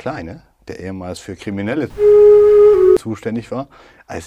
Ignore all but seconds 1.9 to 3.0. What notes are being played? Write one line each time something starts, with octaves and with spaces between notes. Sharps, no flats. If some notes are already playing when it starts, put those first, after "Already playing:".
G#4
F#4